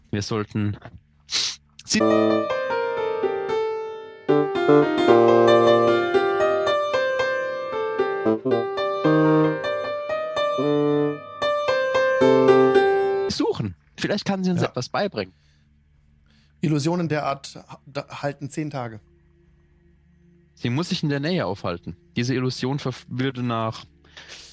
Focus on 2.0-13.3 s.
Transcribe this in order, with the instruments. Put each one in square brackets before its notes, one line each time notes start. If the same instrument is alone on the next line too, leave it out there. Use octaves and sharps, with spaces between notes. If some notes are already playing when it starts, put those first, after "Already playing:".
Already playing: [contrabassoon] A2 [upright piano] D5
[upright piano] D#5
D5
C5
A#4
A4
G4
A4
[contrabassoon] D3 [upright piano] G4
[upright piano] F4
[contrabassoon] D3
[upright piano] D#4
F4
[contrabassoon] A#2 [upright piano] G4
[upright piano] C5
D5
D5
F4
G4
D#5
D5
C5
C5
A4
G4
[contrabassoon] A2
C3
[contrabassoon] A#2 [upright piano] G4
[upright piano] D5
[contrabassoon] D#3 [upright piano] C5
[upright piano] A#4
C5
D5
D5
D#5
D5
[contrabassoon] C3
D3
[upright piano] D5
C5
C5
[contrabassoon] C3 [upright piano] A4
[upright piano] G4
G4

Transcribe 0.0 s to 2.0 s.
Wir sollten sie